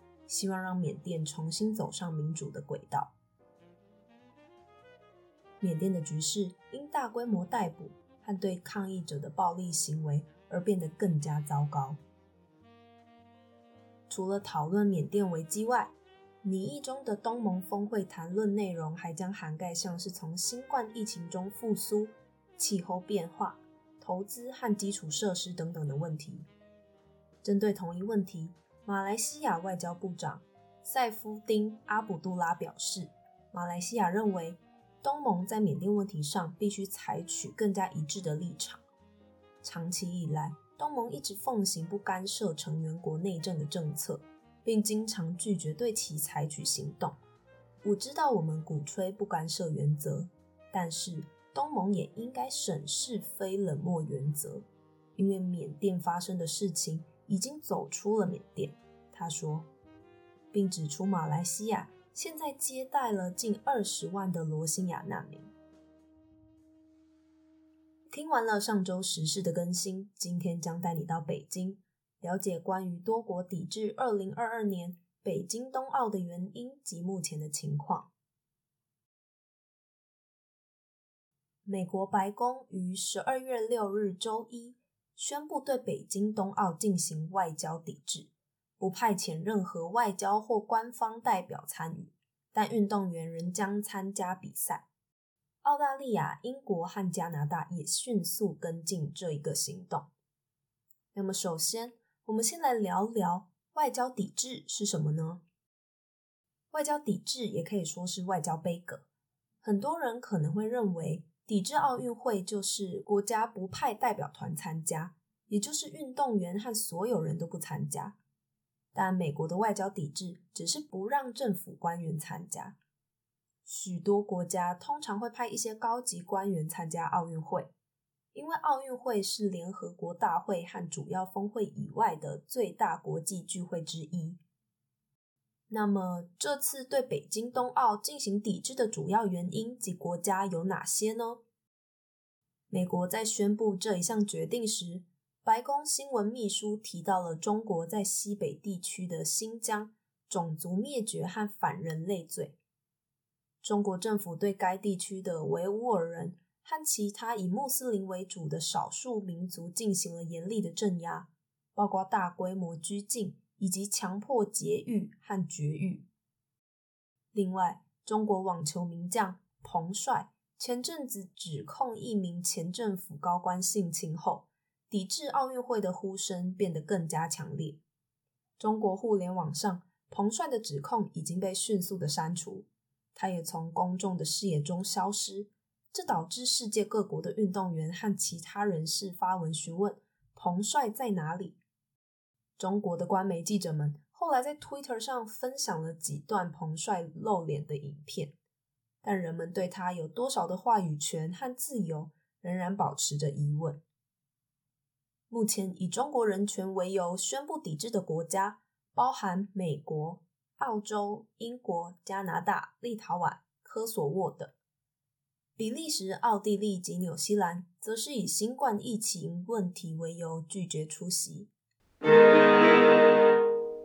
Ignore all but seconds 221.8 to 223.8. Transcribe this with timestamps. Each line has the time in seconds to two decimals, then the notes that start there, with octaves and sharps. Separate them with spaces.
222.04 D#3 G#3 B3 A4
222.33 D#4
222.62 E4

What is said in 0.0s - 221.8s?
希望让缅甸重新走上民主的轨道。缅甸的局势因大规模逮捕和对抗议者的暴力行为而变得更加糟糕。除了讨论缅甸危机外，拟议中的东盟峰会谈论内容还将涵盖像是从新冠疫情中复苏、气候变化、投资和基础设施等等的问题。针对同一问题，马来西亚外交部长塞夫丁·阿卜杜拉表示，马来西亚认为东盟在缅甸问题上必须采取更加一致的立场。长期以来，东盟一直奉行不干涉成员国内政的政策。并经常拒绝对其采取行动。我知道我们鼓吹不干涉原则，但是东盟也应该审视非冷漠原则，因为缅甸发生的事情已经走出了缅甸。他说，并指出马来西亚现在接待了近二十万的罗兴亚难民。听完了上周时事的更新，今天将带你到北京。了解关于多国抵制二零二二年北京冬奥的原因及目前的情况。美国白宫于十二月六日周一宣布对北京冬奥进行外交抵制，不派遣任何外交或官方代表参与，但运动员仍将参加比赛。澳大利亚、英国和加拿大也迅速跟进这一个行动。那么，首先。我们先来聊聊外交抵制是什么呢？外交抵制也可以说是外交杯葛。很多人可能会认为，抵制奥运会就是国家不派代表团参加，也就是运动员和所有人都不参加。但美国的外交抵制只是不让政府官员参加。许多国家通常会派一些高级官员参加奥运会。因为奥运会是联合国大会和主要峰会以外的最大国际聚会之一。那么，这次对北京冬奥进行抵制的主要原因及国家有哪些呢？美国在宣布这一项决定时，白宫新闻秘书提到了中国在西北地区的新疆种族灭绝和反人类罪。中国政府对该地区的维吾尔人。和其他以穆斯林为主的少数民族进行了严厉的镇压，包括大规模拘禁以及强迫劫狱和绝育。另外，中国网球名将彭帅前阵子指控一名前政府高官性侵后，抵制奥运会的呼声变得更加强烈。中国互联网上，彭帅的指控已经被迅速的删除，他也从公众的视野中消失。这导致世界各国的运动员和其他人士发文询问彭帅在哪里。中国的官媒记者们后来在 Twitter 上分享了几段彭帅露脸的影片，但人们对他有多少的话语权和自由仍然保持着疑问。目前以中国人权为由宣布抵制的国家包含美国、澳洲、英国、加拿大、立陶宛、科索沃等。比利时、奥地利及纽西兰则是以新冠疫情问题为由拒绝出席。